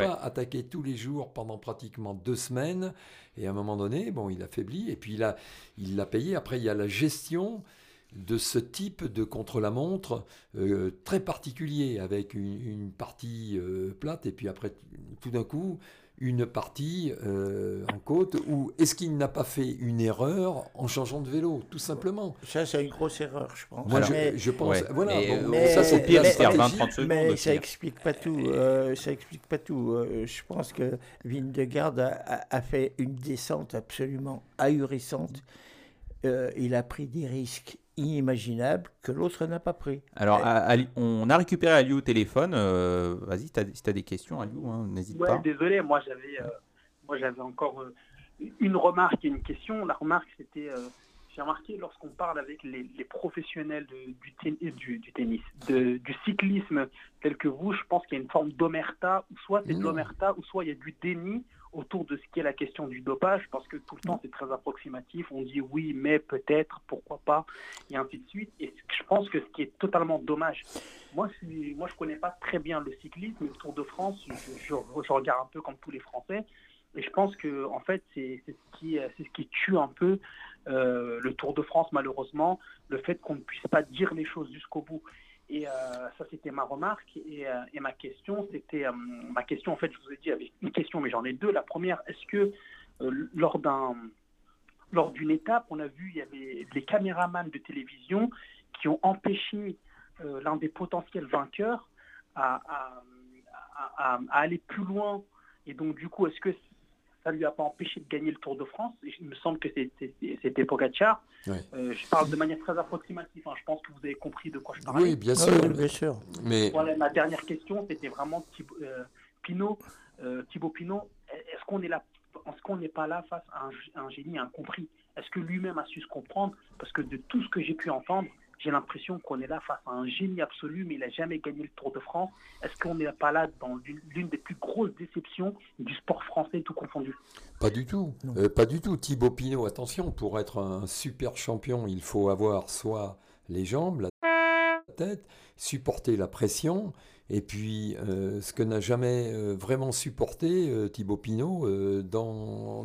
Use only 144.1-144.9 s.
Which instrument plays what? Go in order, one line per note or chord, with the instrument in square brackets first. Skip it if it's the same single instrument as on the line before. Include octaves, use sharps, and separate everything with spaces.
[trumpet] E4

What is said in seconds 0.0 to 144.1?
pas attaquer tous les jours pendant pratiquement deux semaines. Et à un moment donné, bon, il affaiblit. Et puis, il a, il l'a payé. Après, il y a la gestion de ce type de contre-la-montre euh, très particulier, avec une, une partie euh, plate et puis après, tout d'un coup, une partie euh, en côte, où est-ce qu'il n'a pas fait une erreur en changeant de vélo, tout simplement Ça, c'est une grosse erreur, je pense. Moi, je- Mais- je pense- Ouais. voilà, Mais, bon, ça, c'est pire, perd stratégie. 20-30 secondes. Mais au ça explique pas tout. euh, ça explique pas tout. Euh, je pense que Vindegarde a, a- a fait une descente absolument ahurissante. Euh, il a pris des risques inimaginables que l'autre n'a pas pris. Alors, Euh, à- on a récupéré Aliou au téléphone. euh, Vas-y, t'as- si tu as des questions, Aliou, hein, n'hésite Ouais, pas. désolé, moi j'avais euh, moi j'avais encore euh, une remarque et une question. La remarque c'était euh, j'ai remarqué lorsqu'on parle avec les, les professionnels de- du, ten- du, du tennis, de- du cyclisme tel que vous, je pense qu'il y a une forme d'omerta, ou soit c'est de l'omerta, ou soit il y a du déni autour de ce qui est la question du dopage, parce que tout le temps c'est très approximatif, on dit oui, mais peut-être, pourquoi pas, et ainsi de suite. Et je pense que ce qui est totalement dommage, moi je suis, moi je connais pas très bien le cyclisme, le Tour de France, je, je- je regarde un peu comme tous les Français, et je pense que en fait c'est c'est ce qui c'est ce qui tue un peu euh, le Tour de France malheureusement, le fait qu'on ne puisse pas dire les choses jusqu'au bout. Et euh, ça c'était ma remarque et, euh, ma question c'était euh, ma question en fait je vous ai dit avec une question mais j'en ai deux. La première est-ce que lors d'un lors d'une étape on a vu il y avait des caméramans de télévision qui ont empêché l'un des potentiels vainqueurs à- à aller plus loin? Et donc, du coup, est-ce que ça lui a pas empêché de gagner le Tour de France Il me semble que c'était Pogacar. Ouais. Euh, je parle de manière très approximative. hein. Je pense que vous avez compris de quoi je parlais. Oui, bien sûr. oui, bien sûr. Mais Voilà, ma dernière question, c'était vraiment Thibaut, euh, Pinot, euh, Thibaut Pinot. Est-ce qu'on est là est-ce qu'on n'est pas là face à un, un génie incompris? Est-ce que lui-même a su se comprendre? Parce que de tout ce que j'ai pu entendre, j'ai l'impression qu'on est là face à un génie absolu, mais il n'a jamais gagné le Tour de France. Est-ce qu'on n'est pas là dans l'une des plus grosses déceptions du sport français tout confondu? Pas du tout, Euh, pas du tout. Thibaut Pinot, attention, pour être un super champion, il faut avoir soit les jambes, la